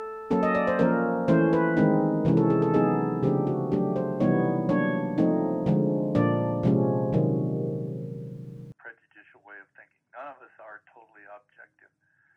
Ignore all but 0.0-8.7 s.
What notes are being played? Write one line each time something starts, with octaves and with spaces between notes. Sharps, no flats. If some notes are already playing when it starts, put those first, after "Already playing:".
Already playing: A4
F#3 A#3 C#4 A4
D#5
D5
C5
F3 A#3 C#4 A#4
E3 A3 C#4 C5
B4
D#3 G#3 C4 D#4
C3 E3 G#3 C#4
A4
G#4
A4
F#3 B3 D#4 G#4
C#3 F3 A3 D4 G4
F#4
F#3 A3 D4 G4
C5
C3 E3 G3 B3 D#4 C#5
F#3 A#3 D4 C#5
F3 A3 C4 D#4
D3 F3 G#3
A#2 F3 A#3 D4 D5
C3 F3 G#3 C#4
C3 D#3 F#3